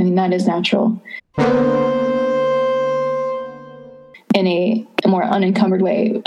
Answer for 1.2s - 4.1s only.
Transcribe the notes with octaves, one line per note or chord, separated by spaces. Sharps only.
D3 A#3 B3 C5